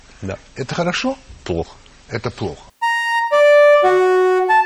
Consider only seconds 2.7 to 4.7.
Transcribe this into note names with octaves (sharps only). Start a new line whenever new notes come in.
A#5
D5
F#4
A5